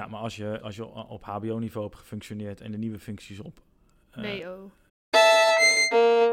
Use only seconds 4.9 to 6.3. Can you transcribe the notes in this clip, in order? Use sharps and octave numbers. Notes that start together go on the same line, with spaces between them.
E5 A5
C7
A#3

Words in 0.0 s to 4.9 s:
Ja, maar als je, als je op HBO-niveau hebt gefunctioneerd en de nieuwe functies op WO.